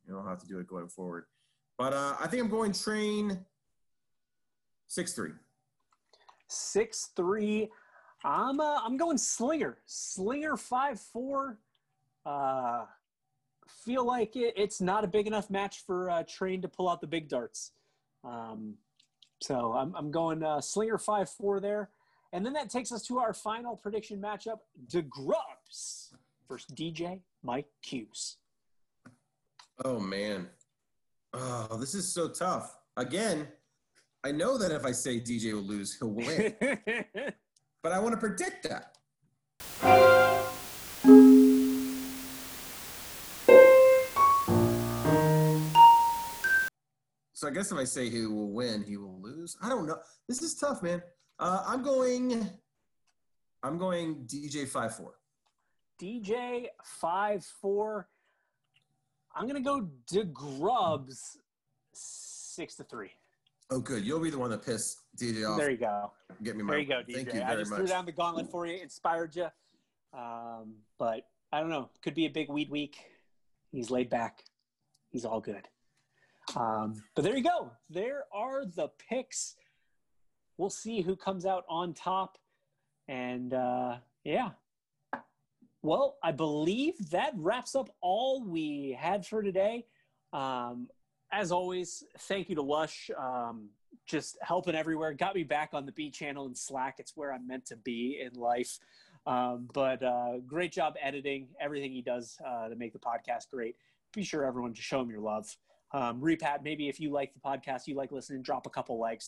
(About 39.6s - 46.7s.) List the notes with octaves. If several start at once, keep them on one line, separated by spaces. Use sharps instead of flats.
G#1 G4 C5 F5 F#5 D7
C4 G#4
C5
C#6
A#1
D#3
A#5
G6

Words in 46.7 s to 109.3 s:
So I guess if I say he will win, he will lose. I don't know. This is tough, man. Uh, I'm going. I'm going DJ five four. DJ five four. I'm gonna go DeGrubs six to three. Oh, good. You'll be the one that pissed DJ off. There you go. Get me my. There you go, DJ. Thank you I very just threw down the gauntlet for you, inspired you. Um, but I don't know. Could be a big weed week. He's laid back. He's all good. Um, but there you go. There are the picks. We'll see who comes out on top. And uh, yeah. Well, I believe that wraps up all we had for today. Um, as always, thank you to Lush. Um, just helping everywhere. Got me back on the B channel and Slack. It's where I'm meant to be in life. Um, but uh, great job editing everything he does uh, to make the podcast great. Be sure everyone to show him your love. Um, Repat, maybe if you like the podcast, you like listening, drop a couple likes